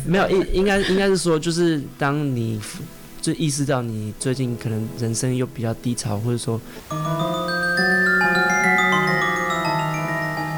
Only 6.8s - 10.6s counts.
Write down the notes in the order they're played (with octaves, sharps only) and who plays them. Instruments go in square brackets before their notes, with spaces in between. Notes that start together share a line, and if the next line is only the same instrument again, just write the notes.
[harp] D#3 [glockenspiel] D6
[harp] E3 [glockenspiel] D6
[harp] F3 [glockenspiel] D#6
[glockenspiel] D#6
G6
G6
[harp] F#3 [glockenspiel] A6
[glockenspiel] A6
F6
[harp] F3 [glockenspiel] G#5
[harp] F#3 [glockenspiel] F6
[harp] F#3 [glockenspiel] C7
[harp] F#3 [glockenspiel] B6
[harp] F#3 [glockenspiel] D#6
[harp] D#3 [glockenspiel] C6
[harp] F3 [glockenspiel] A#6
[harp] F3 [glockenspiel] D6
[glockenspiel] D6
[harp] E3 [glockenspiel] E6
[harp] D#3 [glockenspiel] A5
[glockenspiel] F7
[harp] E3 [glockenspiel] D7
[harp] D#3 [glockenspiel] A#6
[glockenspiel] A#6
[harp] D#3 [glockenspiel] G#5